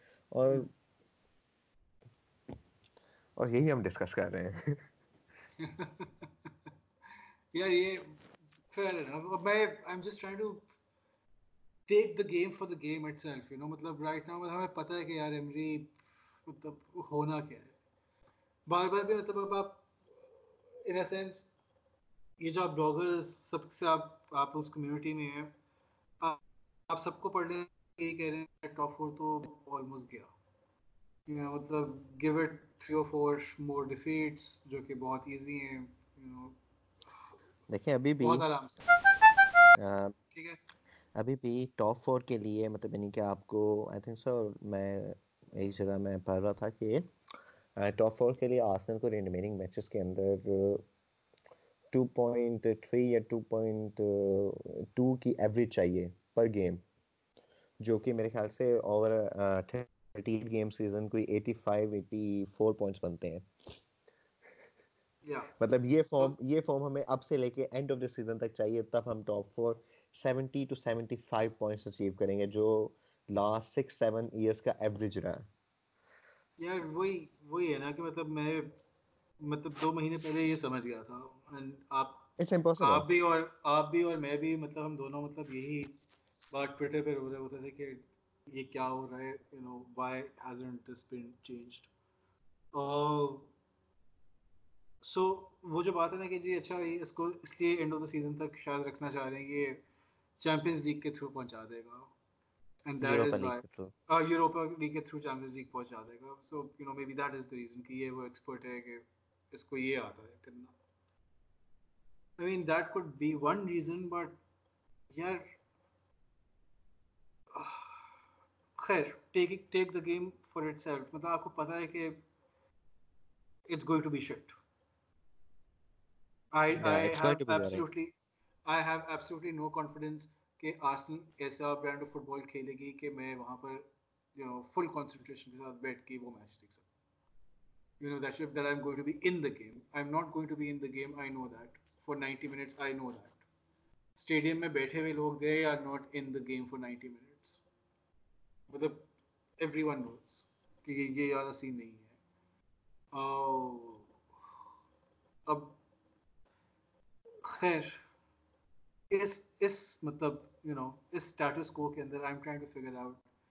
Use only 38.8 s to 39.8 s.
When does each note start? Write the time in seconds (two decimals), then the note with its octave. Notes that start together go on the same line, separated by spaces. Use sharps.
38.89 F5
39.05 G5
39.22 A5
39.38 G5
39.55 F5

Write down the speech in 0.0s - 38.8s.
اور اور یہی ہم ڈسکس کر رہے ہیں۔ یار، یہ میں I am just trying to take the game for the game itself you know مطلب رائٹ ناؤ ہمیں پتہ ہے کہ یار ایمری مطلب ہونا کیا ہے۔ بار بار بھی مطلب اب آپ ان اے سینس یہ جو آپ بلاگرز سب سے آپ آپ اس کمیونٹی میں ہیں آپ سب کو پڑھ لیں یہی کہہ رہے ہیں ٹاپ فور تو آلموسٹ گیا. مطلب گیو اٹ تھری اور فور مور ڈیفیٹس جو کہ بہت ایزی ہیں دیکھیں ابھی بھی